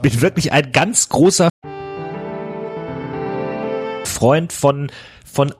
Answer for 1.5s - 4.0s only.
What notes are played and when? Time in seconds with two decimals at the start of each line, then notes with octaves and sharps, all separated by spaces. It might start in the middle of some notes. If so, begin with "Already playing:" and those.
1.64 D3 G4
1.80 D3
1.97 E3
2.13 G3 A4
2.26 A3
2.38 A3
2.51 A3
2.63 A3 A4
2.76 E3
2.88 C3
3.00 D3
3.13 D3 G4
3.26 G3
3.33 C4
3.38 A3
3.51 A3
3.63 C4 A4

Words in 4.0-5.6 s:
Freund von von